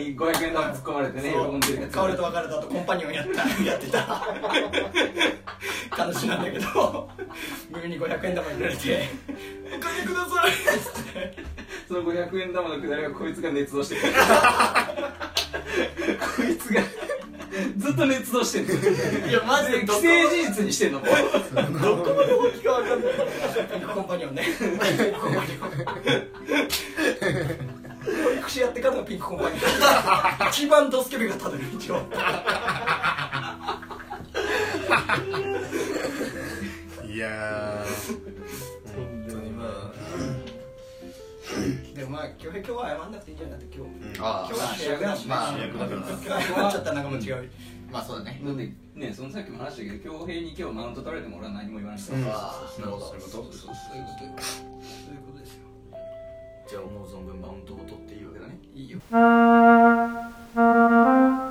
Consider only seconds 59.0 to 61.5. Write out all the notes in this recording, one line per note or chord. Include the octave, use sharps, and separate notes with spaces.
A#3
A#3
A#3
A#3
C4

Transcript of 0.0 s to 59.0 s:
に500円玉突っ込まれてね喜んでるやつカオルと別れた後コンパニオンやった。やってた。彼氏なんだけど。耳に500円玉入れられて「お金ください」っつって その500円玉のくだりはこいつが熱をしてくる こいつがずっと捏造してんのいやマジで既成事実にしてんの。も うどこまで大きくわかんない。ピンクコンパニオンね。ピンクコンパニオン。保育士やってからのピンクコンパニオン。一番ドスケベがたどる道をいやあ今日今日は謝んなくていいんじゃない？だって今日。あ今日は主役だしまあ主役だから。今日は謝っちゃったらなんかもう違うまあそうだね。だってねそのさっきも話したけど恭平に今日マウント取られても俺は何も言わないから、うん。ああなるほど。そういうことそういうことそういうことですよ。じゃあ思う存分マウントを取っていいわけだね。いいよ。